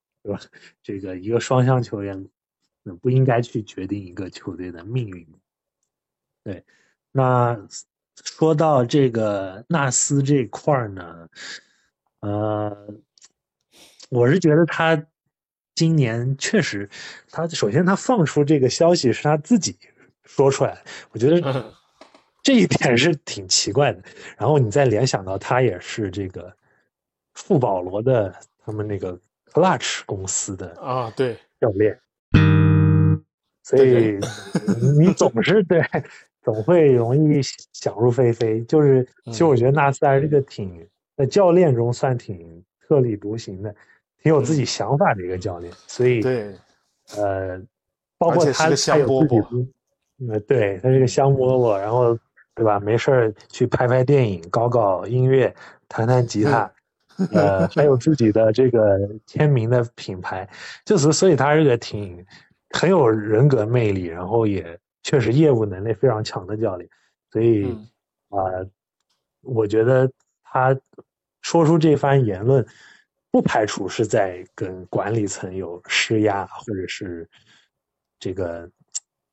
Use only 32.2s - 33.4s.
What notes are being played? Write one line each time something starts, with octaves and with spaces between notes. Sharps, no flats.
G2 D#3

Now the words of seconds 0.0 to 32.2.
是吧？这个一个双向球员不应该去决定一个球队的命运。对，那说到这个纳斯这块儿呢，呃，我是觉得他。今年确实，他首先他放出这个消息是他自己说出来，我觉得这一点是挺奇怪的。然后你再联想到他也是这个富保罗的他们那个 Clutch 公司的啊，对教练，